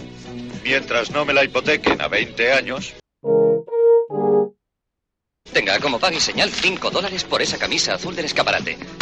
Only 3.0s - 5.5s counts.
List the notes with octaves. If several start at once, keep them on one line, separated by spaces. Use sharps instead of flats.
C#3 E3 G#3 A#4
A#4
D3 G3 A#3 G#4